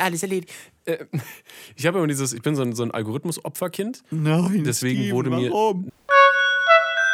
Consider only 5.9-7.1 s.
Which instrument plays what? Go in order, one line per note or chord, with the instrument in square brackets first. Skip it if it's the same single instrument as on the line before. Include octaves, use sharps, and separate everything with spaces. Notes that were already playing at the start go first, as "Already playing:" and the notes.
[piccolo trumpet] C#5 [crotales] F#6
[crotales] F#6
[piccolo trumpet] E5
[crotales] G6